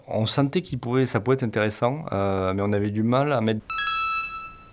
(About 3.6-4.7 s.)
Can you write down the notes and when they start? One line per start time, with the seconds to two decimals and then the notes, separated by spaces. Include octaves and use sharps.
3.70 E6
3.78 G#6
3.87 E6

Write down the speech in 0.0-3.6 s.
on sentait qu'il pouvait, ça pouvait être intéressant, euh, mais on avait du mal à mettre